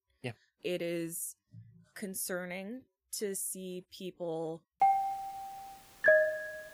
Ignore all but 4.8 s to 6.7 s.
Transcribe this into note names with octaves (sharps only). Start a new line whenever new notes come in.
G5
D#5 G#6 A6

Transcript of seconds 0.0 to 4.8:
Yeah. It is concerning to see people